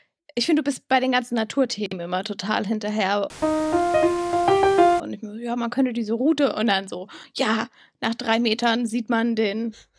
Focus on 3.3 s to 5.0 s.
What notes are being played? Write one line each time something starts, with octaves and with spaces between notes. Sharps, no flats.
D#4 D#5
F4 F5
D#5
F4 F5
F4 F5
G4 G5
G4 G5
F4 F5